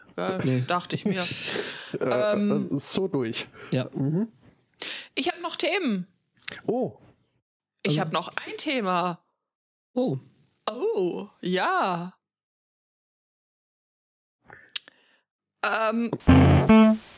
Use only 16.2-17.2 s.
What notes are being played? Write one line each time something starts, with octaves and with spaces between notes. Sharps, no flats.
F2 C#3 C4
A3